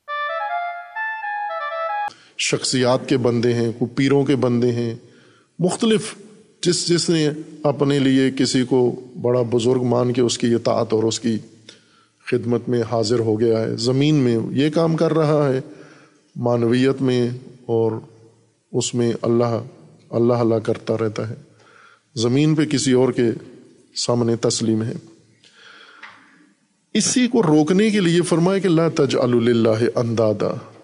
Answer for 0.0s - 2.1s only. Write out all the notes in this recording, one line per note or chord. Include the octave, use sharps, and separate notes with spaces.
D5
E5
G#5
F5
A5
G#5
E5
D5
E5
G#5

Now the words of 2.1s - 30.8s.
شخصیات کے بندے ہیں، کوئی پیروں کے بندے ہیں۔ مختلف جس جس نے اپنے لیے کسی کو بڑا بزرگ مان کے اس کی اطاعت اور اس کی خدمت میں حاضر ہو گیا ہے۔ زمین میں یہ کام کر رہا ہے، معنویت میں اور اس میں اللہ اللہ اللہ کرتا رہتا ہے۔ زمین پہ کسی اور کے سامنے تسلیم ہے۔ اسی کو روکنے کے لیے فرمائے کہ لا تج اللہ اندادا۔